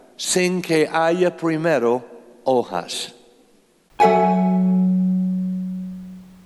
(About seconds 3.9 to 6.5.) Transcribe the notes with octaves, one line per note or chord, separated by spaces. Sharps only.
F#3 A4 E5 F#5 G#5